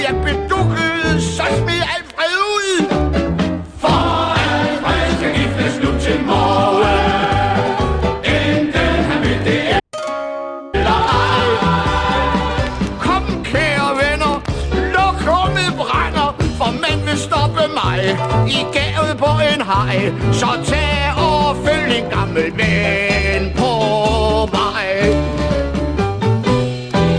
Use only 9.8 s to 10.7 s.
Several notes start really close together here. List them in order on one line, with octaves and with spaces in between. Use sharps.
D#5 F4 C#5 C#4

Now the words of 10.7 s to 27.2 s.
i gavet på en hej, så tag og følg en gammel med.